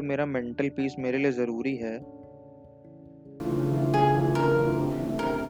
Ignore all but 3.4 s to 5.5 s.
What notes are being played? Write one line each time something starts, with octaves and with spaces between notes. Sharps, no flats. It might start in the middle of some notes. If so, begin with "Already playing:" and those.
Already playing: C#3 E3 A3 D4 F4
C#3
E3 A3 D4 F4
C#3 G#4
E3 A3 D4 F4
C#3 A#4
E3 A3 D4 F4
C3
E3 A3 D4
C3 A#4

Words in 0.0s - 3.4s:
मेरा मेंटल पीस मेरे लिए ज़रूरी है